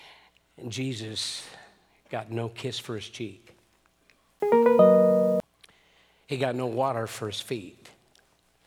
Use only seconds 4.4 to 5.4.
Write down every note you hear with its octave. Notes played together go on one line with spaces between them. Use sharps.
G#4
A#3 A#4
B4
F#3 D#5